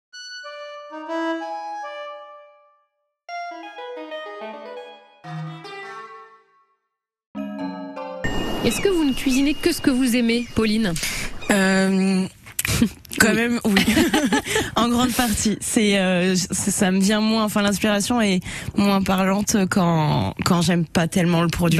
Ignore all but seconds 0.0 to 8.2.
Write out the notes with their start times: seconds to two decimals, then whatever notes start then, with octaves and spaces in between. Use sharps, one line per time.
0.13 F#6
0.45 D5
0.92 D#4
1.08 E4
1.41 G#5
1.83 D5
3.29 F5
3.51 E4
3.63 G#5
3.78 B4
3.97 D#4
4.11 D#5
4.26 G#4
4.41 A3
4.53 D4
4.65 B4
4.76 G#5
5.24 D#3
5.47 E4
5.64 G4
5.83 A3
7.35 G#3 C#4 D#5 D#7
7.59 F#3 C#4 D#5 A5
7.96 C5 D5 G5 A5 C6 D6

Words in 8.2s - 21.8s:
Est-ce que vous ne cuisinez que ce que vous aimez, Pauline? Euh, quand même, oui. en grande partie. C'est, euh, ça me vient moins. Enfin, l'inspiration est moins parlante quand quand j'aime pas tellement le produit.